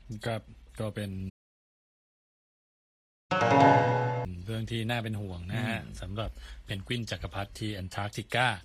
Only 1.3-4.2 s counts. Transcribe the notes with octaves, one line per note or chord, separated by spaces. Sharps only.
F#3
A#2
C#3
B2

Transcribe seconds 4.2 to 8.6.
เรื่องที่น่าเป็นห่วงนะฮะสำหรับเพนกวินจักรพรรดิที่แอนตาร์กติกา